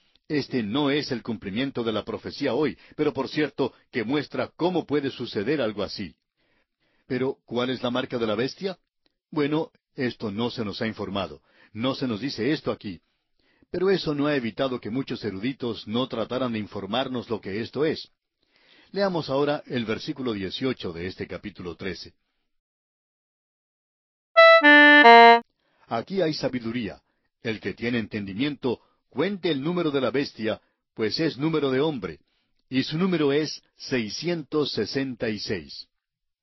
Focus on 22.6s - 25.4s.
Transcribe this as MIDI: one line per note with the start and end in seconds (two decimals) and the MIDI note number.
24.37 24.57 76
24.63 25.03 62
25.04 25.33 58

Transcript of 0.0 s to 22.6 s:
Este no es el cumplimiento de la profecía hoy, pero por cierto que muestra cómo puede suceder algo así. Pero, ¿cuál es la marca de la bestia? Bueno, esto no se nos ha informado. No se nos dice esto aquí. Pero eso no ha evitado que muchos eruditos no trataran de informarnos lo que esto es. Leamos ahora el versículo 18 de este capítulo 13.